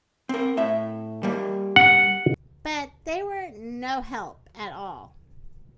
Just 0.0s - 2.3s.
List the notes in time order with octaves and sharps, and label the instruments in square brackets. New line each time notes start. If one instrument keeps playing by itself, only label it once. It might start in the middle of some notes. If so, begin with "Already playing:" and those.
[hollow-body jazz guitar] C4 A#4
A2 E5
G3 A#3
[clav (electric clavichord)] F#5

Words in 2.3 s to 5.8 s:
but they were no help at all.